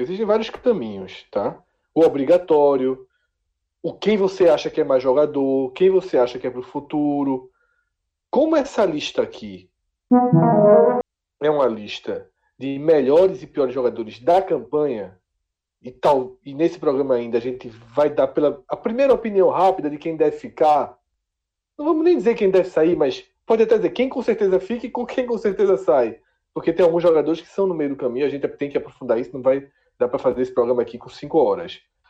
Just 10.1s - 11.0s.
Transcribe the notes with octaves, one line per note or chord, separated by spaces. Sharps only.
B3
E3
A#3
G#3
G#3
A#3
B3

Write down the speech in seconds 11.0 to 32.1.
é uma lista de melhores e piores jogadores da campanha, e tal, e nesse programa ainda a gente vai dar pela a primeira opinião rápida de quem deve ficar. Não vamos nem dizer quem deve sair, mas pode até dizer quem com certeza fica e com quem com certeza sai porque tem alguns jogadores que são no meio do caminho, a gente tem que aprofundar isso, não vai dar para fazer esse programa aqui com cinco horas.